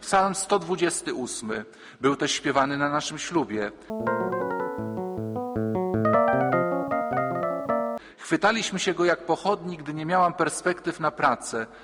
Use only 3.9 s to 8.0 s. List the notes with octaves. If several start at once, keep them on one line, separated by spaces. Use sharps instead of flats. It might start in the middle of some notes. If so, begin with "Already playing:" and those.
Already playing: A3
A#2
A#4 C5
F#3
C5
C#4 B4
A#4
B3 A4 B4
A2
F#3
A2
B3
A2
F#3
A2
D#5
A#3 D5 E5
G5
C3
F#5
F3 D#5 F5
C#4
A#3 D#5 F5
C3 F#5
D#5 F5
F3 D#5
D5 E5
C#4
A#3 D5 E5